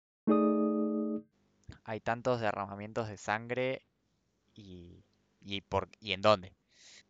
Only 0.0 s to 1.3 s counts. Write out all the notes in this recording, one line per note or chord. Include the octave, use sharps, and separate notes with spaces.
A3 D#4 G#4 D5 D#6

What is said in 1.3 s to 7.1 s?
hay tantos derramamientos de sangre y, y, por, y en dónde.